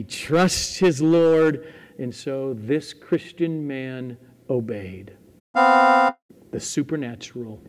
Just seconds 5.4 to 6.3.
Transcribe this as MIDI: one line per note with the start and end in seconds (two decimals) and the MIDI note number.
5.56 6.08 59
5.56 6.08 60
5.56 6.08 77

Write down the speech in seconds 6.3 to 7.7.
the supernatural